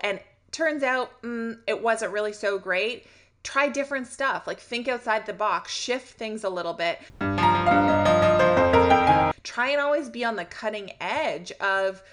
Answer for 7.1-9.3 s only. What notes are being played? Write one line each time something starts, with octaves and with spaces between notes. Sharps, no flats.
G2
F3
A#5
F3
G2 F5
G2 D#5
F3 D#5
F3 D#5
F3 C5
F2 C5
F2 A#4
F2 G5
D#3 G#5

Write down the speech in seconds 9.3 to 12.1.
Try and always be on the cutting edge of